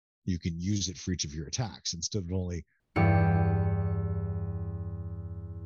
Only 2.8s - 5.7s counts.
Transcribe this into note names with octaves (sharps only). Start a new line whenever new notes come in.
E2 G2 E4 G4 D5 C#7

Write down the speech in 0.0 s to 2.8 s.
You can use it for each of your attacks instead of only,